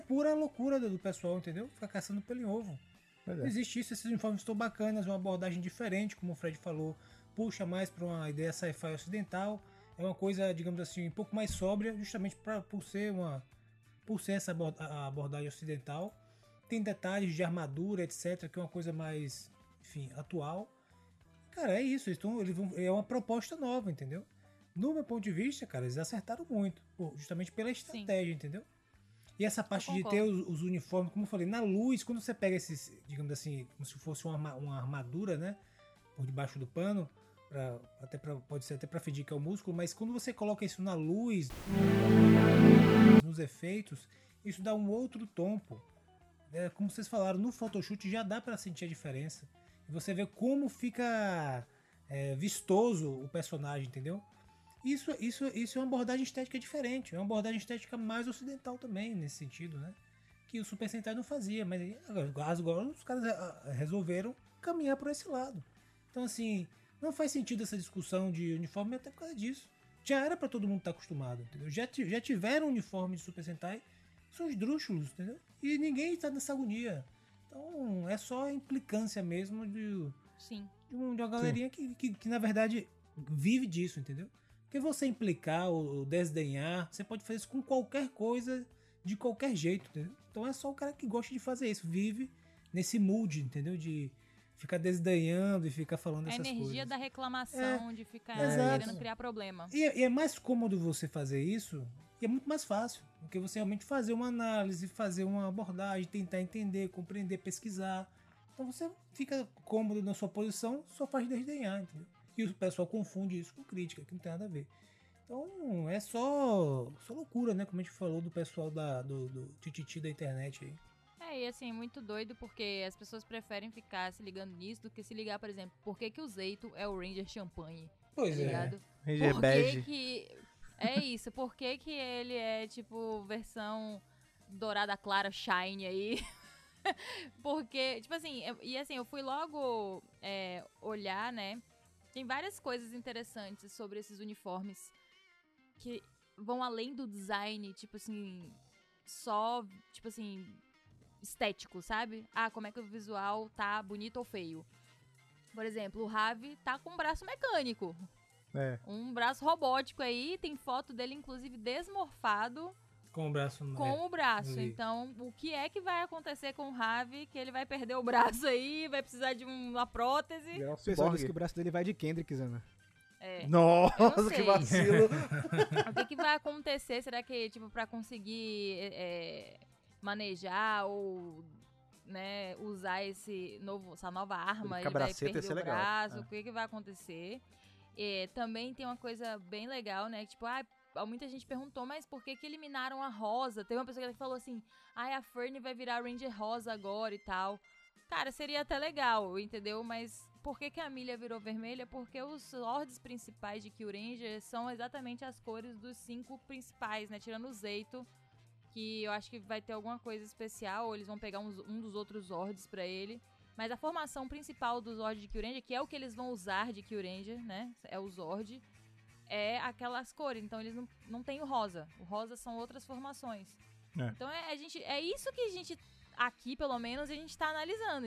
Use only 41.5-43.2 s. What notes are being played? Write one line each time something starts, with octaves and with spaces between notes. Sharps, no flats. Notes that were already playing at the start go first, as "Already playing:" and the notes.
A2 E3 G3
A3
B3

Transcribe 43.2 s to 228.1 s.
nos efeitos, isso dá um outro tom, pô. É, como vocês falaram, no Photoshoot já dá pra sentir a diferença. E você vê como fica é, vistoso o personagem, entendeu? Isso, isso, isso é uma abordagem estética diferente, é uma abordagem estética mais ocidental também, nesse sentido, né? Que o Super Sentai não fazia, mas agora os caras ah, resolveram caminhar por esse lado. Então, assim, não faz sentido essa discussão de uniforme até por causa disso. Já era pra todo mundo estar acostumado, entendeu? Já, já tiveram uniforme de Super Sentai, são esdrúxulos, entendeu? E ninguém está nessa agonia. Então, é só implicância mesmo de, Sim. de, um- de uma galerinha que, que, que, na verdade, vive disso, entendeu? Porque você implicar ou ou desdenhar, você pode fazer isso com qualquer coisa, de qualquer jeito, entendeu? Então é só o cara que gosta de fazer isso, vive nesse mood, entendeu? De ficar desdenhando e ficar falando A essas energia coisas. da reclamação, de ficar exato. querendo criar problema. E, é- e é mais cômodo você fazer isso, e é muito mais fácil, porque você realmente fazer uma análise, fazer uma abordagem, tentar entender, compreender, pesquisar. Então você fica cômodo na sua posição, só faz desdenhar, entendeu? E o pessoal confunde isso com crítica, que não tem nada a ver. Então é só, só loucura, né? Como a gente falou do pessoal da, do, do tititi da internet aí. É, e assim, muito doido porque as pessoas preferem ficar se ligando nisso do que se ligar, por exemplo, por que, que o Zeito é o Ranger Champanhe, tá Pois é. ligado? Ranger Por que Bege. que... É isso, por que que ele é, tipo, versão dourada clara, shine aí? Porque, tipo assim, eu- e assim, eu fui logo é, olhar, né? Tem várias coisas interessantes sobre esses uniformes que vão além do design, tipo assim, só, tipo assim, estético, sabe? Ah, como é que o visual tá bonito ou feio. Por exemplo, o Ravi tá com um braço mecânico, É. um braço robótico aí, tem foto dele inclusive desmorfado Com o braço no com o braço. ali. Então, o que é que vai acontecer com o Ravi? Que ele vai perder o braço aí, vai precisar de uma prótese. O pessoal disse que o braço dele vai de Kendrick, Zana. É. Nossa, que vacilo. O que, que vai acontecer? Será que, tipo, pra conseguir é, manejar ou né, usar esse novo, essa nova arma, Ele a vai perder o legal. braço, É. o que, que vai acontecer? É, também tem uma coisa bem legal, né? que, Tipo, ah, muita gente perguntou, mas por que que eliminaram a Rosa? Teve uma pessoa que falou assim, ai, a Fern vai virar Ranger Rosa agora e tal. Cara, seria até legal, entendeu? Mas por que, que a milha virou vermelha? Porque os lords principais de Kyuranger são exatamente as cores dos cinco principais, né? Tirando o Zeito, que eu acho que vai ter alguma coisa especial, ou eles vão pegar uns- um dos outros lords pra ele. Mas a formação principal dos Zord de Kyuranger, que é o que eles vão usar de Kyuranger, né? É o Zord, é aquelas cores. Então eles não, não têm o rosa. O rosa são outras formações. É. Então é, a gente, é isso que a gente, aqui pelo menos, a gente tá analisando,